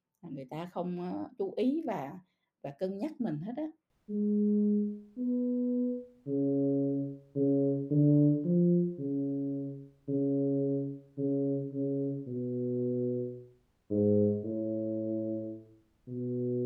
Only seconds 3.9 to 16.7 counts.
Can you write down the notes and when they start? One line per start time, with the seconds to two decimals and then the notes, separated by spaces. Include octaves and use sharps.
4.09 G#3
5.18 B3
6.27 C#3
7.36 C#3
7.91 D3
8.45 F3
8.99 C#3
10.08 C#3
11.18 C#3
11.72 C#3
12.27 B2
13.90 G#2
14.44 A2
16.07 B2